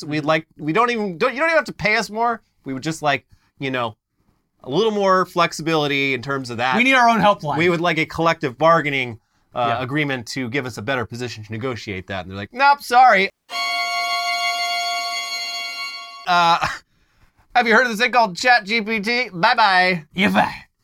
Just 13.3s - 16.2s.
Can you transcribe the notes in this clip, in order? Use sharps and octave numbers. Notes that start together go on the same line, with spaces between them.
F5 C#6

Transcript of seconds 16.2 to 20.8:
Uh, have you heard of this thing called Chat GPT? Bye bye. Yeah.